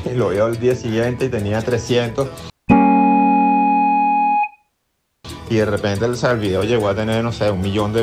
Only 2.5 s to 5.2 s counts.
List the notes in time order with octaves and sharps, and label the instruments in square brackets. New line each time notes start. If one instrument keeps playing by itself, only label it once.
[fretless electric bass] G3 A#3 C#4 [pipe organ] G#5